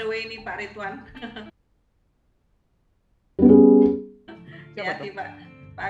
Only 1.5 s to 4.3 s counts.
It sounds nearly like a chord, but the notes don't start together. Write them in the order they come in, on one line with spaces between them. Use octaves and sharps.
G3 B3 C#4 G#4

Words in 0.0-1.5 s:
the way ini Pak Ridwan.